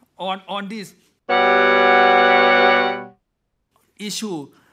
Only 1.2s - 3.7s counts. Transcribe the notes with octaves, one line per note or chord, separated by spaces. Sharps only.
B2 G3 B3 G4 C#5 F#5